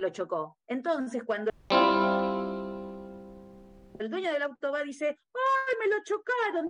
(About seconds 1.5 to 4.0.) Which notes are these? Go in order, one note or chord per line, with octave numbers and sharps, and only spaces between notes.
G3 C4 E4 F4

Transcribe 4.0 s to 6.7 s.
el dueño del auto va, dice, ¡ay, me lo chocaron!